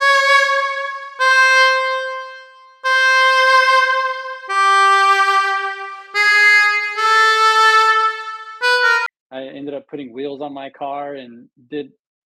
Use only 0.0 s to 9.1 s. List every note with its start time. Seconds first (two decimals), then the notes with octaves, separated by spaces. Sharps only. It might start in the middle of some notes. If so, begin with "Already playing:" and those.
Already playing: C#5
1.20 C5
2.85 C5
4.50 G4
6.15 G#4
6.98 A4
8.62 B4
8.83 A#4